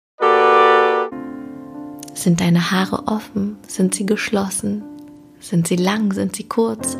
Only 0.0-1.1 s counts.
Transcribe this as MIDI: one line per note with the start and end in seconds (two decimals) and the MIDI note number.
0.21 1.04 58
0.21 1.04 66
0.21 1.04 67
0.21 1.04 69
0.21 1.04 71
0.21 1.04 74